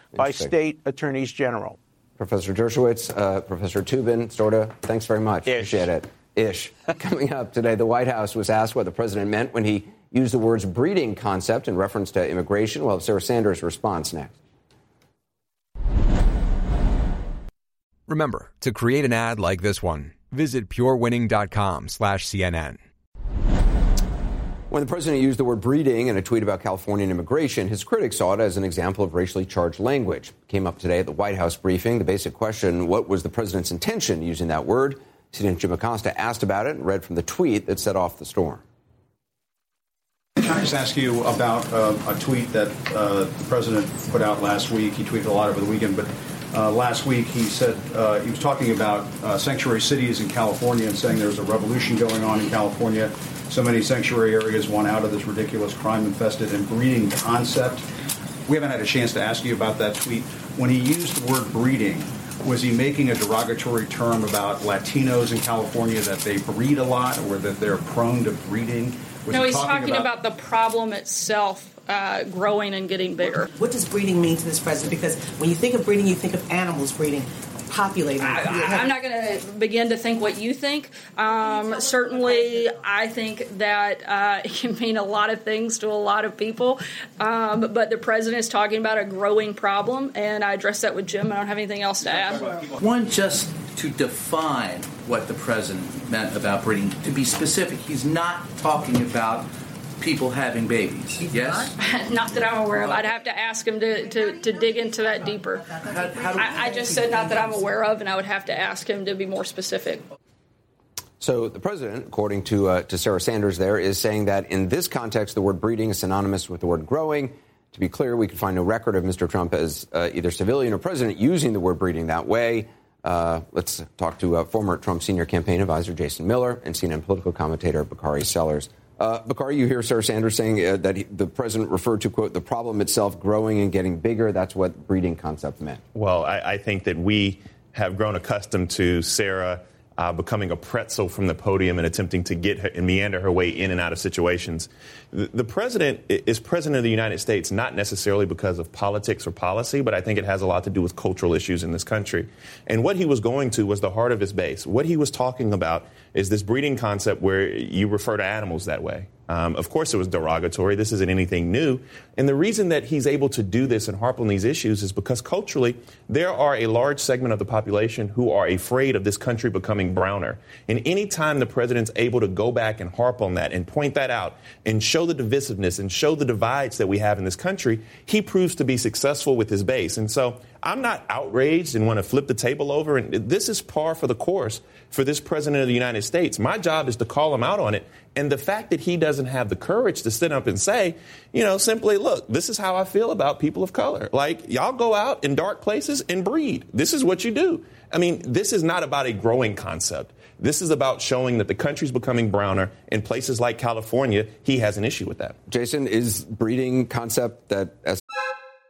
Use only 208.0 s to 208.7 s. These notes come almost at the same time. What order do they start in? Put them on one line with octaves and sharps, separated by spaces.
E6 G#5 C5